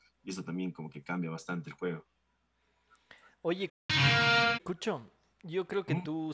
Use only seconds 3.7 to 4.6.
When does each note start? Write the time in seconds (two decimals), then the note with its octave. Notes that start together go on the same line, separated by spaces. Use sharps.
3.90 D#4
3.97 C#3
4.03 A#3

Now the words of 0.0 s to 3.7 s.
Y eso también como que cambia bastante el juego. Oye,